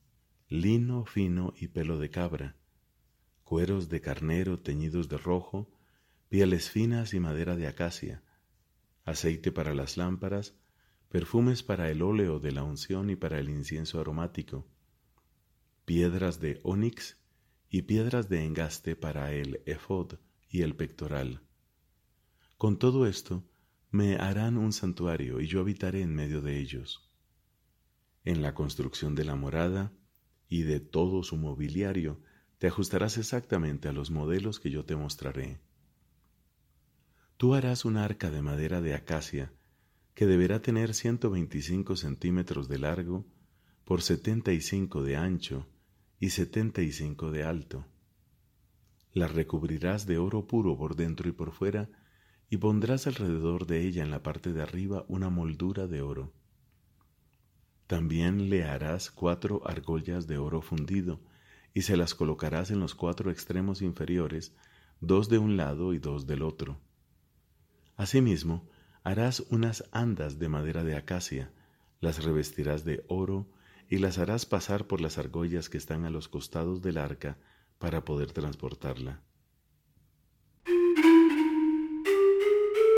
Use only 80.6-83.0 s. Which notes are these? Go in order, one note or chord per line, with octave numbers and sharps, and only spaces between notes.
F4
D#4
E4
D4
D#4
G4
G#4
A4